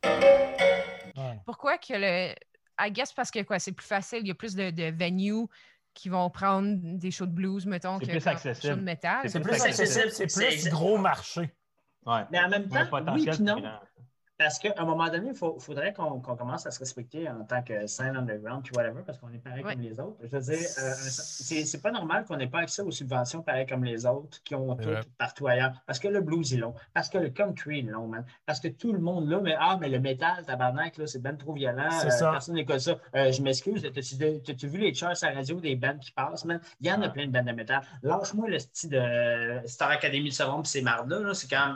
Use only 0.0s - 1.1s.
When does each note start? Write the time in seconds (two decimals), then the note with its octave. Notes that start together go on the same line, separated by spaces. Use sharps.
0.04 C4 E4 A#4 D5 D#5
0.21 C4 C#4 G4 C#5
0.59 A#4 B4 C#5 F5 F#5 B5